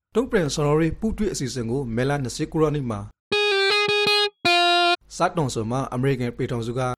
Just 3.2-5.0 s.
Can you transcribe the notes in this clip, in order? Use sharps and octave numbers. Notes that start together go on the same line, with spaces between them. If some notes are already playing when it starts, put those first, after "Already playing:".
G#4
G4
G#4
G#4
G#4
F4